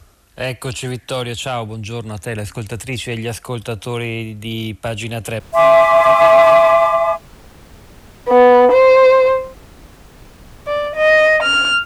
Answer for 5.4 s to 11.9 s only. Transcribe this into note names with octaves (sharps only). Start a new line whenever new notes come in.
E5 G#5 C6 D6
B3
C5
D5
D#5
F6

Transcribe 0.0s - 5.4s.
Eccoci Vittorio, ciao, buongiorno a te, le ascoltatrici e gli ascoltatori di pagina 3.